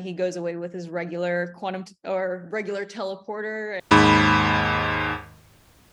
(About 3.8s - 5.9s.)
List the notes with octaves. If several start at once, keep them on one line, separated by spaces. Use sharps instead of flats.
D#2 G#2 B5